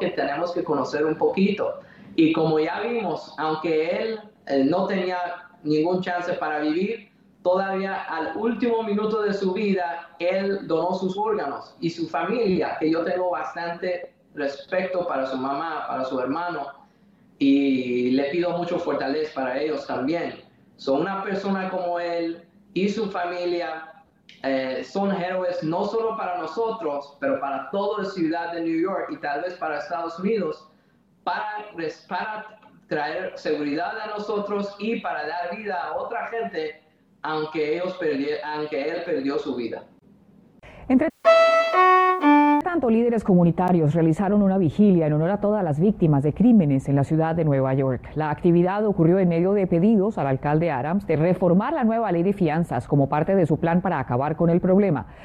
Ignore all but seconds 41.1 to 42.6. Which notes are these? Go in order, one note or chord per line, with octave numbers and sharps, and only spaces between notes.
E5
F#4
D4